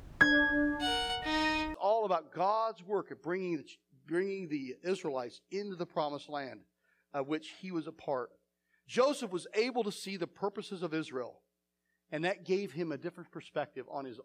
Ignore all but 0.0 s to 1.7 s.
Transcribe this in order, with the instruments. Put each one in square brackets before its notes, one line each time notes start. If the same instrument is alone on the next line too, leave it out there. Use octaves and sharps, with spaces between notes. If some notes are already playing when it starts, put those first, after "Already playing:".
[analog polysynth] D4 [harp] G#6
[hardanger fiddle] A#4 F#5
[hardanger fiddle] D#4 [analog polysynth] A#6 D#7